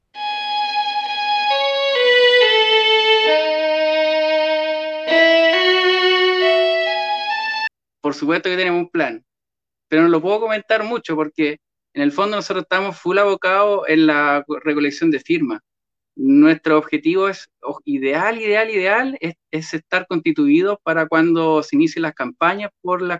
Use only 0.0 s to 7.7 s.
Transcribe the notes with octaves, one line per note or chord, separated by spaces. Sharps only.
G#5
G#5
C#5
B4
A4
D#4
E4
F#4
E5
G#5
A5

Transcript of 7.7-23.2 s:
por supuesto que tenemos un plan, pero no lo puedo comentar mucho porque En el fondo nosotros estamos full abocados en la recolección de firmas. Nuestro objetivo es ideal, ideal, ideal, es, es estar constituidos para cuando se inicien las campañas por las